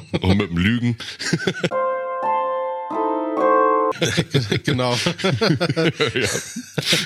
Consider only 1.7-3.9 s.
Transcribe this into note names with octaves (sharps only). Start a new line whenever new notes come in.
C5 F5
A5 C6
D#4 E4 A4
C5 F#5 C#6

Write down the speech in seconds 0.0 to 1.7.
und mit dem Lügen.